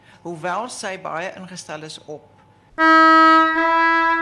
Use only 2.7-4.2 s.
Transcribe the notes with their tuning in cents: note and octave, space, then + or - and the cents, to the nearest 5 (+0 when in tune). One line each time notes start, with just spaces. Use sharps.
E4 -45
E4 +0